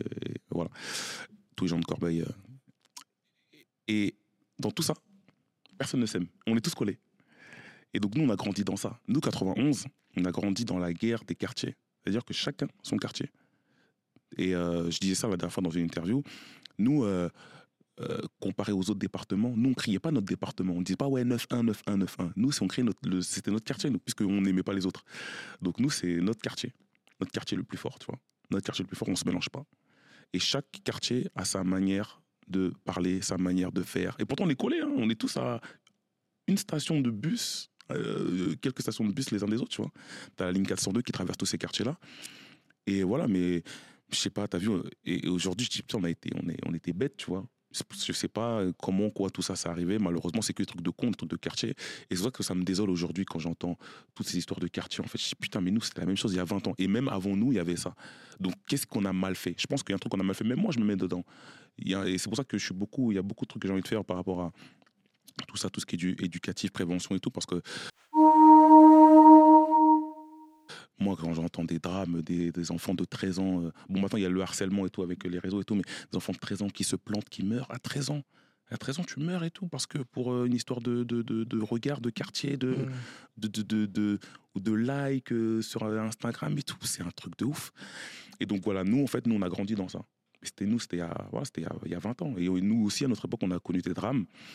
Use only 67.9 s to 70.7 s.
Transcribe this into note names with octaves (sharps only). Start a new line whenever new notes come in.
D#4 A#5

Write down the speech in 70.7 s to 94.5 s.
moi, quand j'entends des drames, des, des enfants de 13 ans, euh, bon, maintenant, il y a le harcèlement et tout avec les réseaux et tout, mais des enfants de 13 ans qui se plantent, qui meurent à 13 ans. À 13 ans, tu meurs et tout, parce que pour euh, une histoire de, de, de, de regard, de quartier, de, Mm. de, de, de, de, ou de like euh, sur Instagram et tout, c'est un truc de ouf. Et donc, voilà, nous, en fait, nous, on a grandi dans ça. C'était nous, c'était il y a- voilà, c'était il y a- il y a 20 ans. Et nous aussi, à notre époque, on a connu des drames.